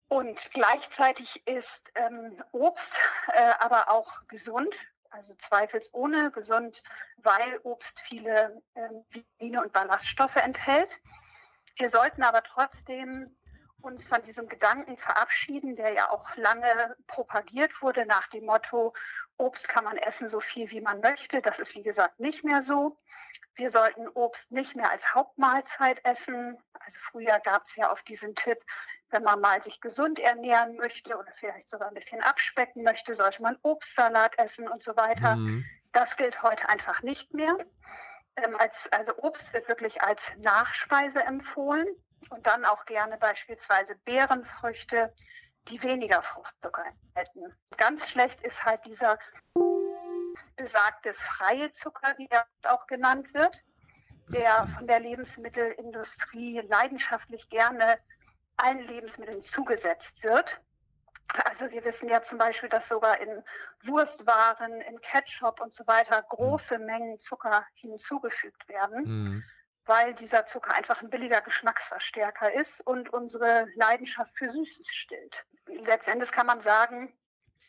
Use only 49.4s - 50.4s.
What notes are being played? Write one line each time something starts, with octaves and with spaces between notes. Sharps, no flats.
F4 G4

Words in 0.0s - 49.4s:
Und gleichzeitig ist ähm, Obst äh, aber auch gesund, also zweifelsohne gesund, weil Obst viele ähm, Vitamine und Ballaststoffe enthält. Wir sollten aber trotzdem uns von diesem Gedanken verabschieden, der ja auch lange propagiert wurde nach dem Motto, Obst kann man essen so viel wie man möchte. Das ist wie gesagt nicht mehr so. Wir sollten Obst nicht mehr als Hauptmahlzeit essen. Also früher gab es ja oft diesen Tipp, wenn man mal sich gesund ernähren möchte oder vielleicht sogar ein bisschen abspecken möchte, sollte man Obstsalat essen und so weiter. Mhm. Das gilt heute einfach nicht mehr. Ähm, als, also Obst wird wirklich als Nachspeise empfohlen und dann auch gerne beispielsweise Beerenfrüchte, die weniger Fruchtzucker enthalten. Ganz schlecht ist halt dieser